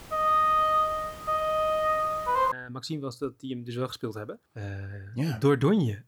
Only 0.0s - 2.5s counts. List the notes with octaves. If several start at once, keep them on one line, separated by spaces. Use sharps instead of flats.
D#5
D#5
B4
C5